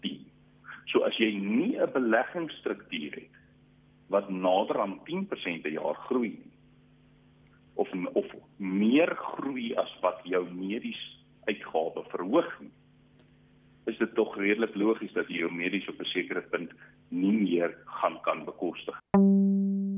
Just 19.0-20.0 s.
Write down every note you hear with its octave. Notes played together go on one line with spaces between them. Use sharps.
G3